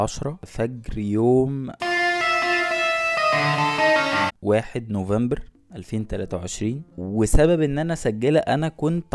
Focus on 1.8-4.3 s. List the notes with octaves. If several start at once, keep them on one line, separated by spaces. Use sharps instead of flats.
F4
E5
F4
E5
D#5
D3
A4
D#4
C#4
G2